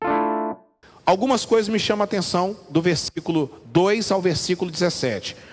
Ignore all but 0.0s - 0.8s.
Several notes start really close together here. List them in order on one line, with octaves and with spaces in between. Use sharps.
A4 F4 D4 A3 E4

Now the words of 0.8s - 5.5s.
Algumas coisas me chamam a atenção do versículo 2 ao versículo 17.